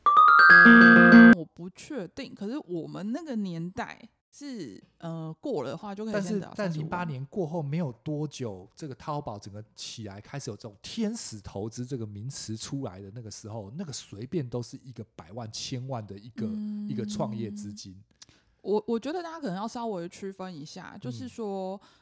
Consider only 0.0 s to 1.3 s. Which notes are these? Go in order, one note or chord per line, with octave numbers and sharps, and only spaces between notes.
D6
D#6
F6
G6
F3 G#6
A#3
F3 G6
F3
A#3 G6